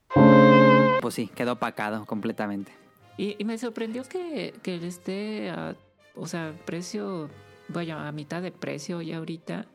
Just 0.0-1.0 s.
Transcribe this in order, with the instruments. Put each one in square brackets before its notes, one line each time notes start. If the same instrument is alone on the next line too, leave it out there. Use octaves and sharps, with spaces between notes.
[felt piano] C#3 A3 D4 [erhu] C5